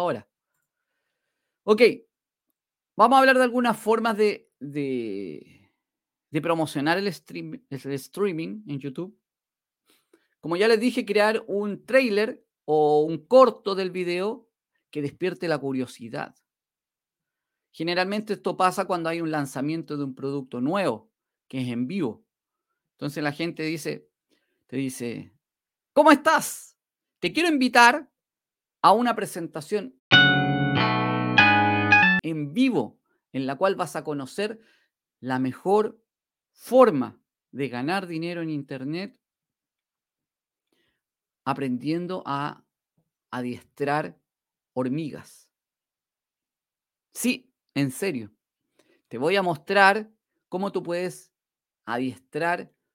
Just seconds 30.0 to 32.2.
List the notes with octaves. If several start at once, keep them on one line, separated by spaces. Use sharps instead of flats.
D2 C#3 F#3 F#5
B1 B2 A3
G#2 G#3 B3 D4 G#5
G#5
F#3 A5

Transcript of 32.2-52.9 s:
en vivo en la cual vas a conocer la mejor forma de ganar dinero en Internet aprendiendo a adiestrar hormigas. Sí, en serio. Te voy a mostrar cómo tú puedes adiestrar